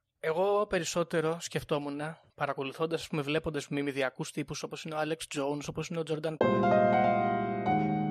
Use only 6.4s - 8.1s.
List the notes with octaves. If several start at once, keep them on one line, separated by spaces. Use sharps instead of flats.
C2 A#2 G#3 C5
F5
D#5
F#5
F5
D#2 D#3 G#3 F#5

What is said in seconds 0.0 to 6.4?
εγώ περισσότερο σκεφτόμουν παρακολουθώντας, ας πούμε, βλέποντας μιντιακούς τύπους όπως είναι ο Alex Jones, όπως είναι ο Jordan